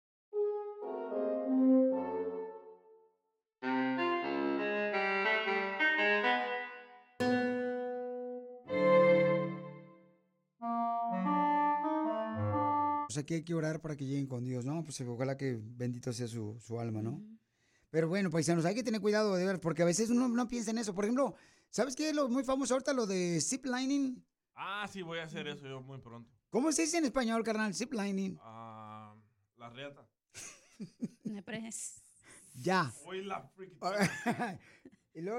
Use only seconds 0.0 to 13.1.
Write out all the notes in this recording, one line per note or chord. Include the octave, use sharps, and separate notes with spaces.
G#4
A3 C4 F#4 A#4
A#3 C4 G4 G#4 C5 D#5
C4
F#2 A4
A4
C3
F4
C#2
G#3
G3
A3
G3
D#4
G#3
B3
B3
D3 F#3 E4 A4 C5
A#3
F#3
D4
D#4
A3
G#2
D4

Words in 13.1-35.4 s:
sea que hay que orar para que lleguen con Dios, ¿no? Pues ojalá que bendito sea su, su alma, ¿no? Pero bueno, paisanos, hay que tener cuidado de ver, porque a veces uno no piensa en eso. Por ejemplo, ¿sabes qué es lo muy famoso ahorita, lo de ziplining? Ah, sí, voy a hacer eso yo muy pronto. ¿Cómo se dice en español, carnal? Ziplining. Ah, la reata. Me pres- Ya. Hoy la freaking... y luego